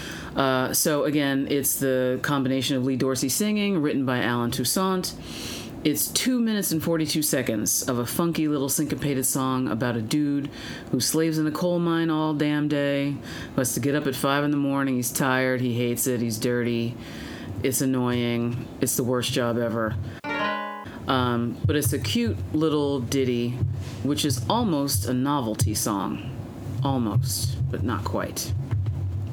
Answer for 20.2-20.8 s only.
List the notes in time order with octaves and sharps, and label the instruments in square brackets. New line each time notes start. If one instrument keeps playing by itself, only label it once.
[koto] D4
A#4
C#5
G#3
B4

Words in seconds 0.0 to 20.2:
Uh, so, again, it's the combination of Lee Dorsey singing, written by Allen Toussaint. It's two minutes and 42 seconds of a funky little syncopated song about a dude who slaves in a coal mine all damn day, who has to get up at 5 in the morning. He's tired, he hates it, he's dirty, it's annoying, it's the worst job ever.